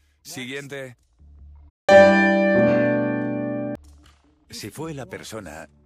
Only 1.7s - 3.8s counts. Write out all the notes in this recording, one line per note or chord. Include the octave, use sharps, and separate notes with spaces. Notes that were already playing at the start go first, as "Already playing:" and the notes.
G2 G3 E4 D5 G5
B2 A3 D4